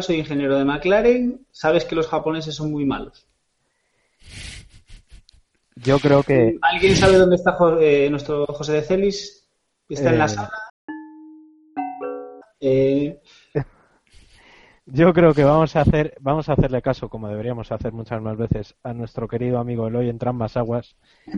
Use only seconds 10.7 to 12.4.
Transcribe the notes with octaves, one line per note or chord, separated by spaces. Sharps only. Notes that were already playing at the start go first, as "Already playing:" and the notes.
D#4
C#4 F#5 A#5
G#4 B4 C#5